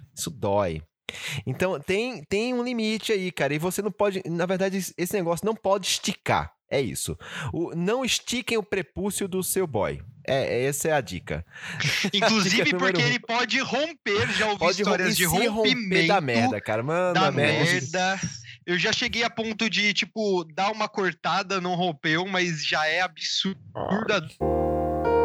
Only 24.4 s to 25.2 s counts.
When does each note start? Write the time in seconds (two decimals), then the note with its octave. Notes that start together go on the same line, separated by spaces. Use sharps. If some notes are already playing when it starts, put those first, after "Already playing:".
Already playing: D#2 D#3 A#3 F4 G4 C5
25.05 A#4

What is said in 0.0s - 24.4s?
Isso dói. Então, tem, tem um limite aí, cara. E você não pode. Na verdade, esse- esse negócio não pode esticar. É isso. O, não estiquem o prepúcio do seu boy. É, essa é a dica. Inclusive Dica número porque um. ele pode romper, já ouvi Pode histórias de rompimento da merda, cara. Mano, da a merda. merda. Eu já cheguei a ponto de, tipo, dar uma cortada, não rompeu, mas já é absurda.